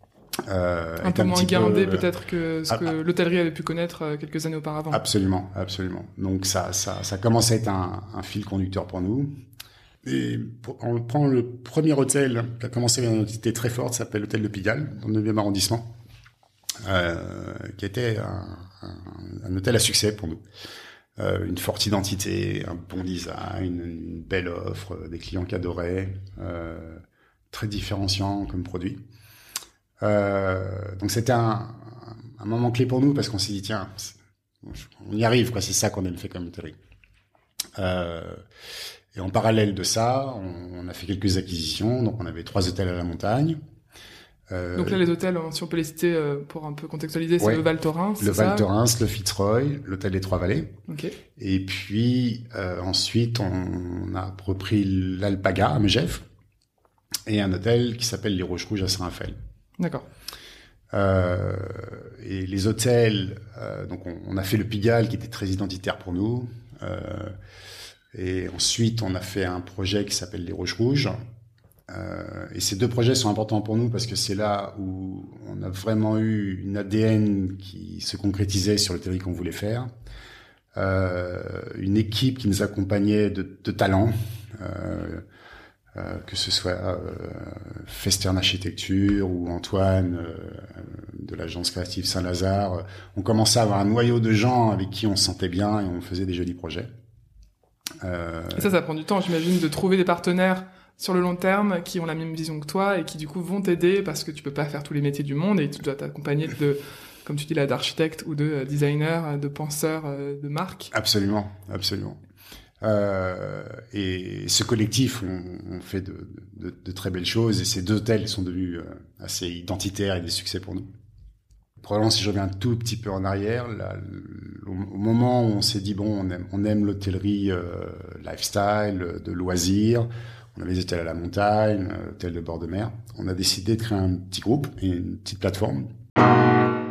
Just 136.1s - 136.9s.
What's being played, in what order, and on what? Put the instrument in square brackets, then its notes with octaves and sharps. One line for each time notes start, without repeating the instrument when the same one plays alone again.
[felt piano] G#2 B2 A#3 F#4 D#6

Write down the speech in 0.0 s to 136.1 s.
Euh, Un peu moins guindé peu- peut-être que ce ah, que ah. l'hôtellerie avait pu connaître quelques années auparavant. Absolument, absolument. Donc ça, ça, ça commence à être un, un fil conducteur pour nous. Et pour- on prend le premier hôtel qui a commencé une identité très forte, ça s'appelle l'hôtel de Pigalle, dans le 9e arrondissement, qui était un, un, un hôtel à succès pour nous. Euh, une forte identité, un bon design, une, belle offre, euh, des clients qui adoraient, euh, très différenciant comme produit. Euh, donc c'était un, un moment clé pour nous parce qu'on s'est dit tiens, on y arrive quoi, c'est ça qu'on aime faire comme hôtellerie. Euh, et en parallèle de ça, on a fait quelques acquisitions. Donc on avait trois hôtels à la montagne. Euh, Donc là, les hôtels, euh, si on peut les citer euh, pour un peu contextualiser, c'est Ouais. le Val Thorens, le Val Thorens, le Fitzroy, l'hôtel des Trois Vallées. Ok. Et puis euh, ensuite, on a repris l'Alpaga à Megève et un hôtel qui s'appelle les Roches Rouges à Saint-Raphaël. D'accord. Euh, et les hôtels, euh, donc on, on a fait le Pigalle qui était très identitaire pour nous. Euh, et ensuite, on a fait un projet qui s'appelle les Roches Rouges. Euh, et ces deux projets sont importants pour nous parce que c'est là où on a vraiment eu une ADN qui se concrétisait sur le territoire qu'on voulait faire. Euh, une équipe qui nous accompagnait de, de talent. Euh, euh, que ce soit euh, Festern Architecture ou Antoine de l'agence créative Saint-Lazare, on commençait à avoir un noyau de gens avec qui on se sentait bien et on faisait des jolis projets. Et ça, ça prend du temps, j'imagine, de trouver des partenaires sur le long terme qui ont la même vision que toi et qui du coup vont t'aider parce que tu peux pas faire tous les métiers du monde et tu dois t'accompagner de comme tu dis là d'architectes ou de designers, de penseurs de marques. Absolument, absolument. Euh, et ce collectif, on, on fait de, de, de, très belles choses et ces deux hôtels sont devenus euh, assez identitaires et des succès pour nous. Probablement, si je reviens un tout petit peu en arrière, là, au, moment où on s'est dit bon, on aime, on aime l'hôtellerie euh, lifestyle, de loisirs, on avait des hôtels à la montagne, hôtels de bord de mer. On a décidé de créer un petit groupe et une petite plateforme.